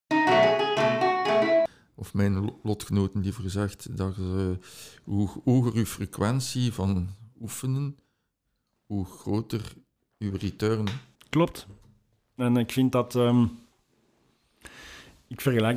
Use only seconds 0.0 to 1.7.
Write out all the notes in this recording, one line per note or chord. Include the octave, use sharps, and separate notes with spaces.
D#4
B2 F#3 A3 F#4
G#4
G#4
B2 F#3 A3 A4
F#4
B2 A3 G#4
E4